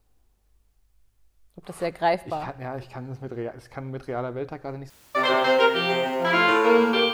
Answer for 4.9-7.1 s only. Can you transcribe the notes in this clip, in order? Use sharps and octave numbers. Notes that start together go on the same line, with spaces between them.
C3 D5
C5
C3 D5
C3 C5
C3 A#4
F3 G4
C3
C3
F3 E4
A2 F4
A2
A#3
A2
A#3 G4